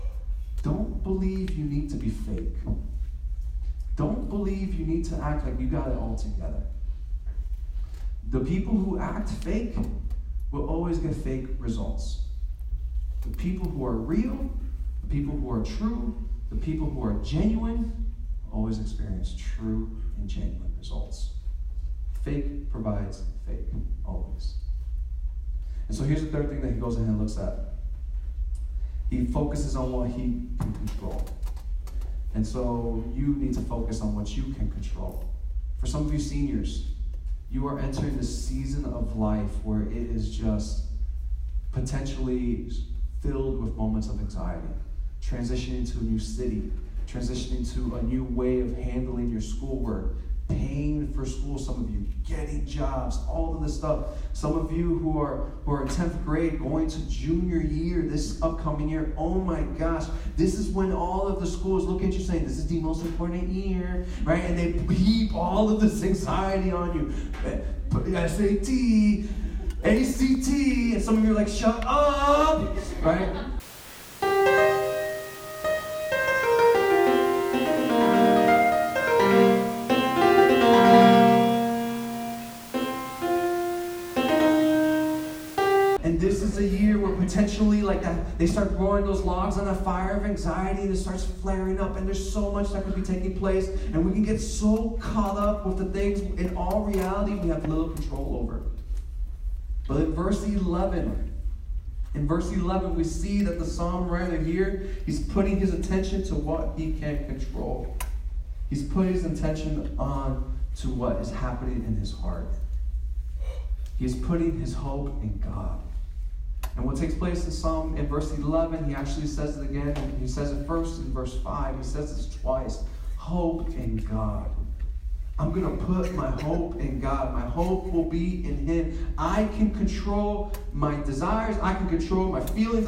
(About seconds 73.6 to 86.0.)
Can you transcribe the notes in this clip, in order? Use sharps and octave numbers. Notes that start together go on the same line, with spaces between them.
G4
C5
D#5
D#5
C5
C5
A#4
A#4
G4
F4
C4
C4
D#4
C4
A#3
G3
A#3
D#4
D#5
F5
D#5
C5
A#4
G3
A#3
C4
F4
G4
G4
C4
A#3
G3
A#3
G3
A#3
C4
F4
C4
D#4
D#4
G4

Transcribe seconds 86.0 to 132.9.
And this is a year where potentially, like that, they start throwing those logs on a fire of anxiety, and it starts flaring up, and there's so much that could be taking place, and we can get so caught up with the things in all reality we have little control over. But in verse 11, in verse 11, we see that the psalm writer here, he's putting his attention to what he can't control. He's putting his attention on to what is happening in his heart. He is putting his hope in God. And what takes place in Psalm in verse 11, he actually says it again. He says it first in verse 5. He says this twice. Hope in God. I'm going to put my hope in God. My hope will be in Him. I can control my desires. I can control my feelings.